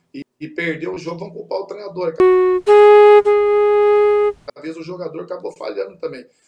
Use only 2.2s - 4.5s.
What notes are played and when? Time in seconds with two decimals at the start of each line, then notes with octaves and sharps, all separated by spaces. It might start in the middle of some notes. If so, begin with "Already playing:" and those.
Already playing: F#4
2.67 G#4
3.25 G#4